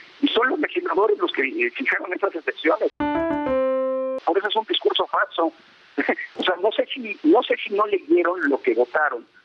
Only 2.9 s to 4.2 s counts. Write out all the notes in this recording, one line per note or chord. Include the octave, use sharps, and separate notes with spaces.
D4
E4
D4
C4